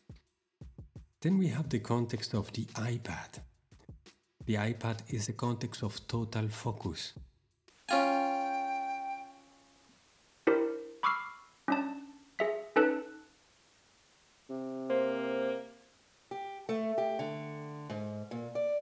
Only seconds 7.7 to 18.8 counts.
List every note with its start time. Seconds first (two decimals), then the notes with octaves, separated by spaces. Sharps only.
7.89 C#4 F4 G5 G#5
10.47 D4 E4 G4 A#4 C5
11.03 B5 C#6 D6 E6 F6 C7
11.68 C#4 D4 A5
12.39 G#4 E5 B6
12.76 C#4 D#4 A4 B4 A5 F#6
14.50 C3
14.90 A#3 C5
16.31 G4
16.69 A3
16.98 G4
17.19 D3
17.90 G#2
18.31 A#2
18.55 D5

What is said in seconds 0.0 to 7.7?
Then we have the context of the iPad. The iPad is the context of total focus.